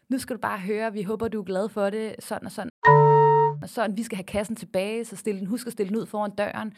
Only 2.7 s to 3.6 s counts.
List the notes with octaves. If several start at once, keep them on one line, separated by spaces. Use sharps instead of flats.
D3 A4 A#5 B5 A#6